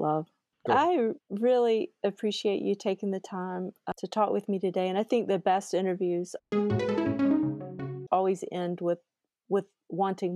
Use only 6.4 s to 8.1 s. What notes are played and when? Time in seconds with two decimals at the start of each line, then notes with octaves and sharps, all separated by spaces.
6.52 G#3 G#4
6.70 A2 F#4
6.79 B4
6.88 G#3 A4
6.98 E4
7.06 A2 C#4
7.19 C#4
7.25 G#3
7.31 D#4
7.43 C#3
7.61 F#3
7.79 C#3 F#4